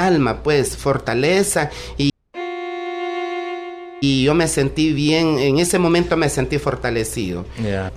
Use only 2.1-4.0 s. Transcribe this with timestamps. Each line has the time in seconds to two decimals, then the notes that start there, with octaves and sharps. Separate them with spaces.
2.34 F4 F#4